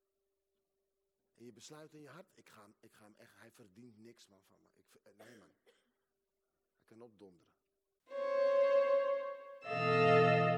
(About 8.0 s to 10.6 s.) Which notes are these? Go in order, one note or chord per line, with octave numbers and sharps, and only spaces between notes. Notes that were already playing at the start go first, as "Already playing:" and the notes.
C5 C#5
B2 E3 A4 D#5 F5 E6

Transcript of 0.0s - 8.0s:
En je besluit in je hart, ik ga hem, ik ga hem echt, hij verdient niks man van me. Ik, nee man. Hij kan opdonderen.